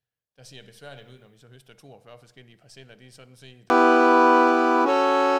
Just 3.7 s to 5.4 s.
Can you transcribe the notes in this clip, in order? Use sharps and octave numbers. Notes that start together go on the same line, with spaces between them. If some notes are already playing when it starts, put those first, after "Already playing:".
Already playing: B3 E4 G4 B4
C#4 F#4 A4 C#5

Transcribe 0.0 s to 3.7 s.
der ser besværligt ud, når vi så høster 42 forskellige parceller, det er sådan set